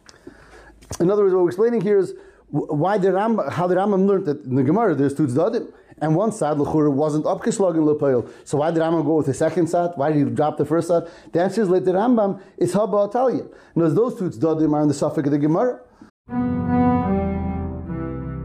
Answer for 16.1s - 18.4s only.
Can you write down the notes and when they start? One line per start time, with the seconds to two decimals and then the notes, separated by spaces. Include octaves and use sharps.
16.29 G1 F2 C3 B3
16.68 B3
17.08 F1 E2 C3 G3
17.86 C2 C3 E3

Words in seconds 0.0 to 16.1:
In other words, what we're explaining here is why the Ram, how the Rambam learned that in the Gemara there's two tzaddim, and one side l'chura wasn't upgeschlagen lepoil. So why did Rambam go with the second side? Why did he drop the first side? The answer is like the Rambam is haba Italia. Because those two tzaddim are in the suffix of the Gemara,